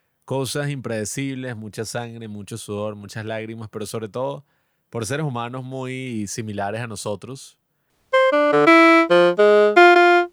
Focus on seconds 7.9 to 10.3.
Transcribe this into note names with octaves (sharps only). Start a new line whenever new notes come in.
C5
D4
D3
E4
F3
G#3
F4
F4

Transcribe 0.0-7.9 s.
cosas impredecibles, mucha sangre, mucho sudor, muchas lágrimas, pero sobre todo por seres humanos muy similares a nosotros.